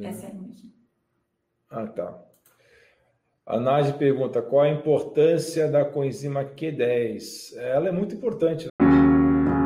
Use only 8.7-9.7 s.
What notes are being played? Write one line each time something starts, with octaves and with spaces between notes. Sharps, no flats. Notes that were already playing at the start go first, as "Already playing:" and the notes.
D#2 C#3 F#3 C#4
C#3 F#3 C#4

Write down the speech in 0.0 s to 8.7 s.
Essa é a mesma. Ah, tá. A Nádia pergunta qual a importância da coenzima Q10. Ela é muito importante.